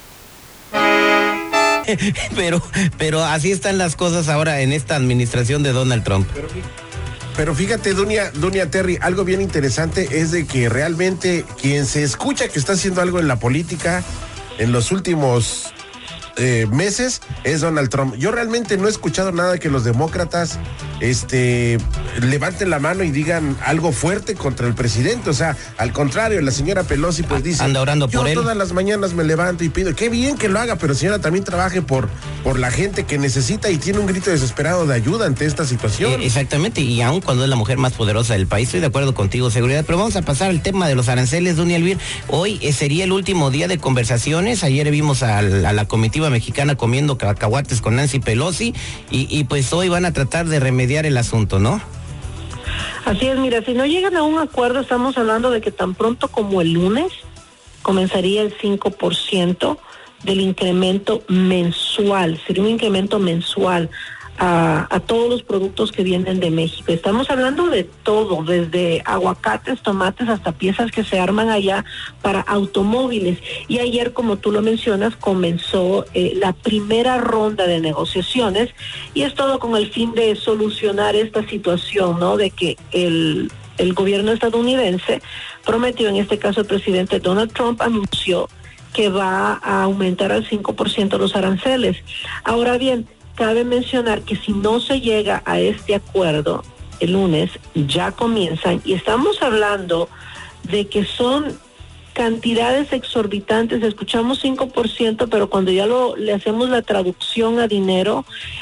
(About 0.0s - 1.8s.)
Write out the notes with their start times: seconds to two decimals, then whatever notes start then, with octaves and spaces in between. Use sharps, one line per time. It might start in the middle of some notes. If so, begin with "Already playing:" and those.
0.74 G#3 C#4 E4 G#4 D#5
1.52 D4 G#4 E5 A5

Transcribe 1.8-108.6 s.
pero, pero así están las cosas ahora en esta administración de Donald Trump. Pero fíjate, Dunia, Dunia Terry, algo bien interesante es de que realmente quien se escucha que está haciendo algo en la política en los últimos eh, meses es Donald Trump. Yo realmente no he escuchado nada que los demócratas este, levanten la mano y digan algo fuerte contra el presidente. O sea, al contrario, la señora Pelosi pues dice, anda orando yo por él. todas las mañanas me levanto y pido, qué bien que lo haga, pero señora también trabaje por, por la gente que necesita y tiene un grito desesperado de ayuda ante esta situación. Eh, exactamente, y aun cuando es la mujer más poderosa del país, estoy de acuerdo contigo, seguridad, pero vamos a pasar al tema de los aranceles, Dunia Elvir. Hoy eh, sería el último día de conversaciones, ayer vimos a la comitiva mexicana comiendo cacahuates con Nancy Pelosi y, y pues hoy van a tratar de remediar el asunto, ¿no? Así es, mira, si no llegan a un acuerdo, estamos hablando de que tan pronto como el lunes comenzaría el 5% del incremento mensual, sería un incremento mensual a, a, todos los productos que vienen de México. Estamos hablando de todo, desde aguacates, tomates, hasta piezas que se arman allá para automóviles. Y ayer, como tú lo mencionas, comenzó eh, la primera ronda de negociaciones y es todo con el fin de solucionar esta situación, ¿no? De que el el gobierno estadounidense prometió, en este caso el presidente Donald Trump anunció que va a aumentar al 5% los aranceles. Ahora bien, cabe mencionar que si no se llega a este acuerdo el lunes, ya comienzan, y estamos hablando de que son cantidades exorbitantes, escuchamos 5%, pero cuando ya lo, le hacemos la traducción a dinero,